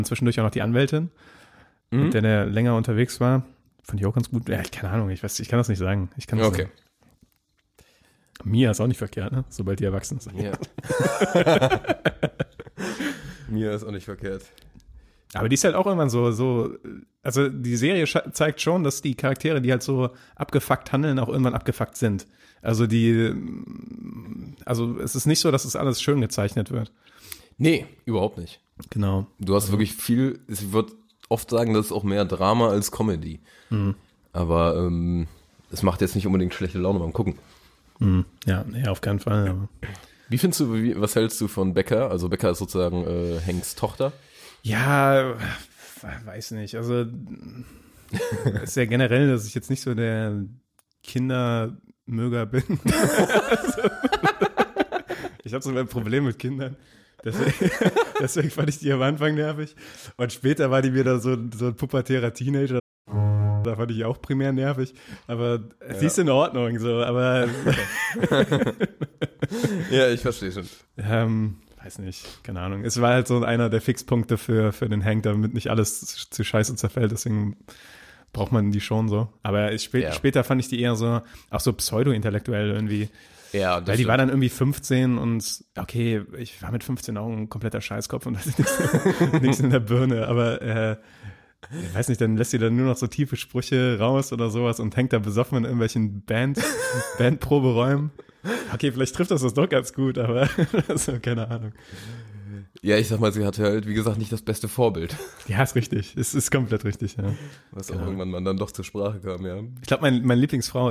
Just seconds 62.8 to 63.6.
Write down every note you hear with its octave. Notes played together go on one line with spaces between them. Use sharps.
G#2